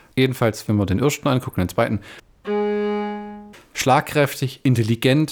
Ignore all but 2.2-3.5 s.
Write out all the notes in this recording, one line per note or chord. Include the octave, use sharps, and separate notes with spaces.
G#3 G#4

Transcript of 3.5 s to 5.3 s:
schlagkräftig, intelligent.